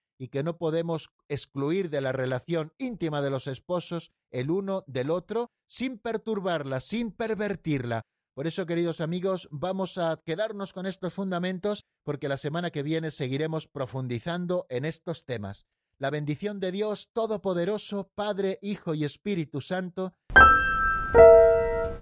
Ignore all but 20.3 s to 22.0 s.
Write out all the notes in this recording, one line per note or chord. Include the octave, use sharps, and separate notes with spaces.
E6 G6
A#4 E5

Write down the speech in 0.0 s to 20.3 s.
y que no podemos excluir de la relación íntima de los esposos el uno del otro sin perturbarla, sin pervertirla. Por eso, queridos amigos, vamos a quedarnos con estos fundamentos porque la semana que viene seguiremos profundizando en estos temas. La bendición de Dios Todopoderoso, Padre, Hijo y Espíritu Santo,